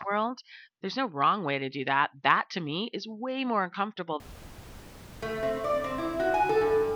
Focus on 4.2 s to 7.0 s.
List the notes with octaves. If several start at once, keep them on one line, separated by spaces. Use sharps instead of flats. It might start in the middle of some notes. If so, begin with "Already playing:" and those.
A3
C4
D5
C4
E4
F#4
G#5
A4
G2